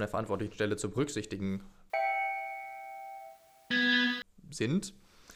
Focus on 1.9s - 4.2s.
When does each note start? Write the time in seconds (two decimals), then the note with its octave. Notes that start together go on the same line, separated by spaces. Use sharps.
1.93 E5 G5 C#7
3.71 B3 G#6